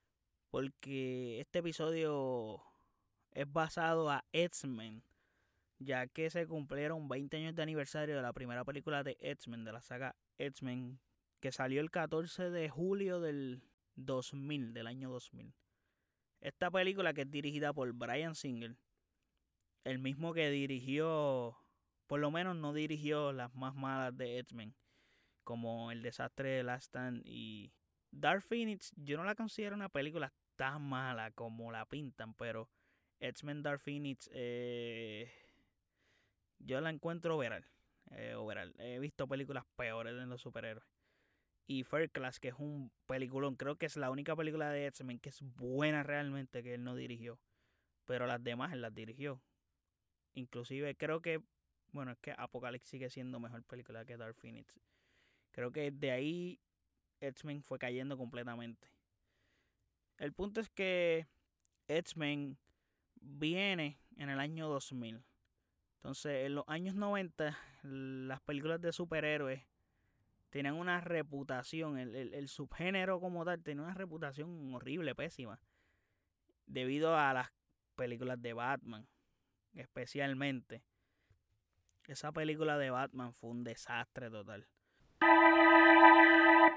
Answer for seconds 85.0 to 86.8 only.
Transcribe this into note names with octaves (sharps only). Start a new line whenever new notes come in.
E4 D#5 G5 A5 B5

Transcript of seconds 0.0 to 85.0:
Porque este episodio es basado a X-Men. Ya que se cumplieron 20 años de aniversario de la primera película de X-Men, de la saga X-Men. Que salió el 14 de julio del 2000, del año 2000. Esta película que es dirigida por Brian Singer, el mismo que dirigió, por lo menos no dirigió las más malas de X-Men, como El desastre de Last Stand y Dark Phoenix, yo no la considero una película tan mala como la pintan, pero X-Men Dark Phoenix eh, yo la encuentro overall, eh, overall. He visto películas peores de los superhéroes y Fair Class, que es un peliculón. Creo que es la única película de X-Men que es buena realmente que él no dirigió. Pero las demás él las dirigió. Inclusive creo que, bueno, es que Apocalypse sigue siendo mejor película que Dark Phoenix. Creo que de ahí X-Men fue cayendo completamente. El punto es que X-Men viene en el año 2000. Entonces, en los años 90, las películas de superhéroes tenían una reputación, el, subgénero como tal tenía una reputación horrible, pésima, debido a las películas de Batman, especialmente. Esa película de Batman fue un desastre total.